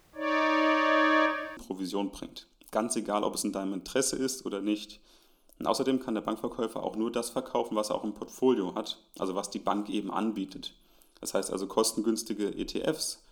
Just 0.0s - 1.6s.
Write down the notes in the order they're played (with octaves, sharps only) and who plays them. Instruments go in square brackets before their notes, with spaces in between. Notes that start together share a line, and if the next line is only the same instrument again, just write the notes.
[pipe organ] D#4 C#5 D5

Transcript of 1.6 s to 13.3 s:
Provision bringt. Ganz egal, ob es in deinem Interesse ist oder nicht. Und außerdem kann der Bankverkäufer auch nur das verkaufen, was er auch im Portfolio hat, also was die Bank eben anbietet. Das heißt also kostengünstige ETFs